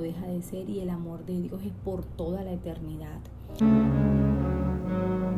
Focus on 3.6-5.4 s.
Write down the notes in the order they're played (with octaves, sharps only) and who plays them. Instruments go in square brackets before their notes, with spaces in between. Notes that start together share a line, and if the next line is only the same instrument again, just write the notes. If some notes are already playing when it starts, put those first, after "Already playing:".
Already playing: [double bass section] D2 C#3 A3
G#3
F#3
G#1 G#2 F#3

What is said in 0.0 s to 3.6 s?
deja de ser y el amor de Dios es por toda la eternidad.